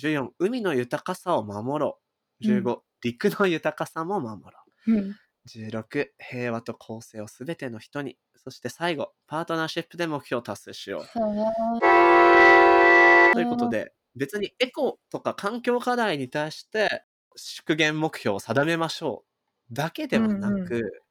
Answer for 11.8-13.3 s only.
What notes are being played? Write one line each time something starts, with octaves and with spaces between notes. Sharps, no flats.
F4 G4 A4 B4 C#5